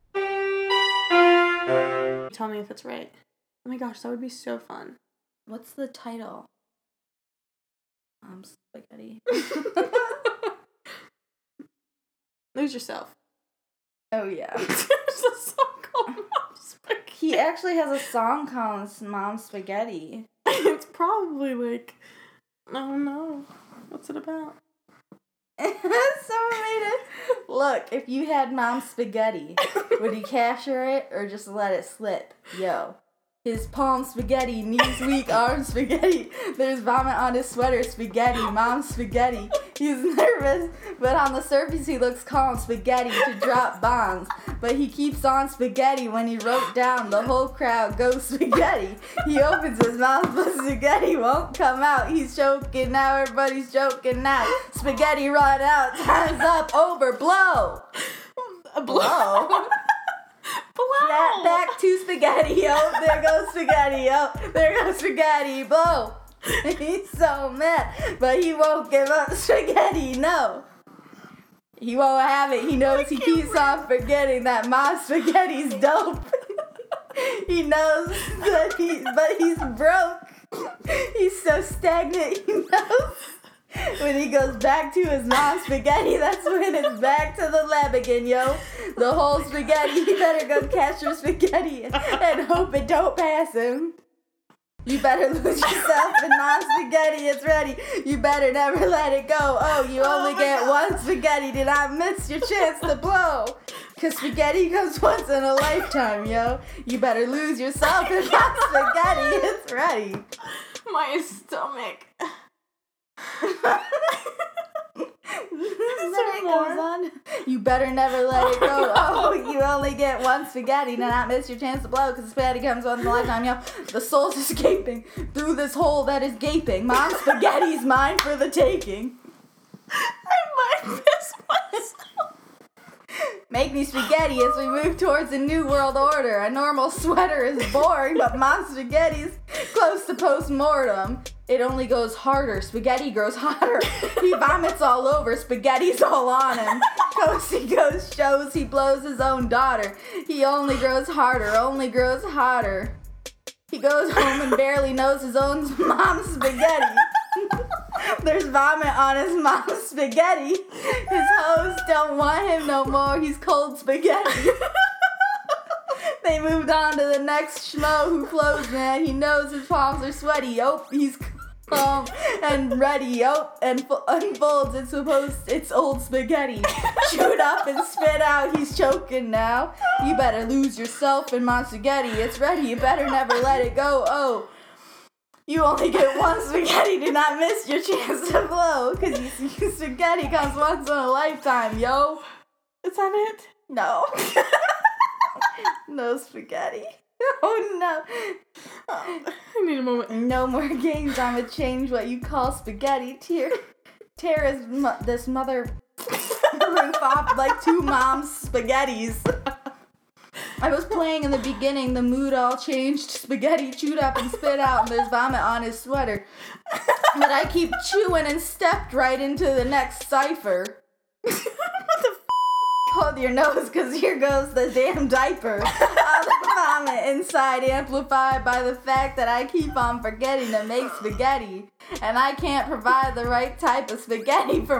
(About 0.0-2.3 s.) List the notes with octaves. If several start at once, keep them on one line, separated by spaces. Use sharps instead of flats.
G4
B5
F4
C3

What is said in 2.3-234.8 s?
tell me if it's right. Oh my gosh, that would be so fun. What's the title? Um, spaghetti. Lose yourself. oh yeah. There's a song called Mom Spaghetti. He actually has a song called "Mom Spaghetti." it's probably like, I don't know. what's it about? Someone made it. Look, if you had Mom Spaghetti, would you capture it or just let it slip? Yo. His palm spaghetti, knees weak, arms spaghetti. There's vomit on his sweater, spaghetti, mom spaghetti. He's nervous, but on the surface he looks calm, spaghetti to drop bombs. But he keeps on spaghetti when he wrote down the whole crowd goes spaghetti. He opens his mouth, but spaghetti won't come out. He's choking now, everybody's joking now. Spaghetti run out, time's up, over, blow. Blow. Blow. Spaghetti. Oh, there goes spaghetti. Oh, there goes spaghetti. Blow. He's so mad, but he won't give up spaghetti. No. He won't have it. He knows he keeps on forgetting that my spaghetti's dope. he knows that he, but he's broke. He's so stagnant. He knows when he goes back to his mom's spaghetti, that's when it's back to the lab again, yo. The whole spaghetti. You better go catch your spaghetti and hope it don't pass him. You better lose yourself in mom's spaghetti. It's ready. You better never let it go. Oh, you oh only my get God. one spaghetti. Did I miss your chance to blow? Cause spaghetti comes once in a lifetime, yo. You better lose yourself in mom's spaghetti. It's ready. My stomach. Goes on. You better never let it go. Oh, oh, you only get one spaghetti. Do not miss your chance to blow because spaghetti comes once in a lifetime. Yo, the soul's escaping through this hole that is gaping. Mom, spaghetti's mine for the taking. I might miss myself. Make me spaghetti as we move towards a new world order. A normal sweater is boring, but mom spaghetti's close to post-mortem. It only goes harder. Spaghetti grows hotter. He vomits all over. Spaghetti's all on him. Coast he goes, shows he blows his own daughter. He only grows harder, only grows hotter. He goes home and barely knows his own mom's spaghetti. There's vomit on his mom's spaghetti. His hoes don't want him no more. He's cold spaghetti. they moved on to the next schmo who flows, man. He knows his palms are sweaty. Oh, he's calm and ready. Oh, and fo- unfolds. It's supposed. It's old spaghetti. Chewed up and spit out. He's choking now. You better lose yourself in my spaghetti. It's ready. You better never let it go. Oh. You only get one spaghetti. Do not miss your chance to blow. Cause you see, spaghetti comes once in a lifetime, yo. Is that it? No. no spaghetti. Oh no. I need a moment. No more games. I'ma change what you call spaghetti. Tear, Tara's mo- this mother off like two moms spaghettis. I was playing in the beginning, the mood all changed. Spaghetti chewed up and spit out, and there's vomit on his sweater. But I keep chewing and stepped right into the next cipher. Hold your nose, cause here goes the damn diaper. All the vomit inside amplified by the fact that I keep on forgetting to make spaghetti. And I can't provide the right type of spaghetti for